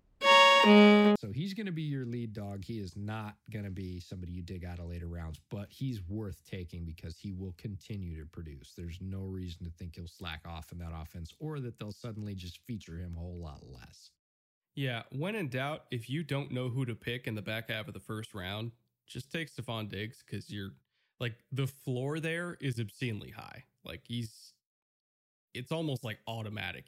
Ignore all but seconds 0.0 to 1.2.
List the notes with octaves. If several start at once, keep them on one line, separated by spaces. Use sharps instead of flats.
C#5 A#5
G#3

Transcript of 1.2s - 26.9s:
So he's going to be your lead dog. He is not going to be somebody you dig out of later rounds, but he's worth taking because he will continue to produce. There's no reason to think he'll slack off in that offense or that they'll suddenly just feature him a whole lot less. Yeah, when in doubt, if you don't know who to pick in the back half of the first round, just take Stefon Diggs because you're like the floor there is obscenely high. Like he's, it's almost like automatic.